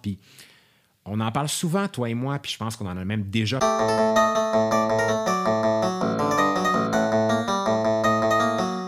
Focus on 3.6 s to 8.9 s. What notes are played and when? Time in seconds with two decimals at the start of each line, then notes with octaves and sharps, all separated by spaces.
3.61 A3 G4
3.79 A2
3.89 A4
3.98 A2
4.16 A3 D#5
4.35 A3
4.53 A2
4.71 A2 D5
4.90 A2
4.99 A#4
5.08 A3
5.26 F#3 D5
5.46 A2
5.63 A2
5.83 F#3
6.01 A1
6.19 D3
6.31 D5
6.38 G2 D#5
6.56 F#3
6.65 D#5
6.74 A1
6.93 A2 F#5
7.12 A2
7.30 A#3
7.48 G3
7.66 A2
7.85 A2
8.04 A2 D#5
8.22 A2
8.31 D#5
8.40 A#3
8.59 F#3